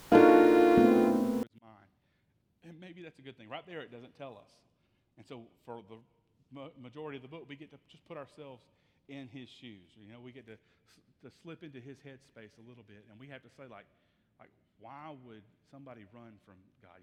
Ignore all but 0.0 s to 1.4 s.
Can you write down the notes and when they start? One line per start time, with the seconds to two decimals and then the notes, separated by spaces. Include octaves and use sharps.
0.12 A#3 D4 D#4 F4 F#4 A4 A#4 F5
0.77 A3 B3 C4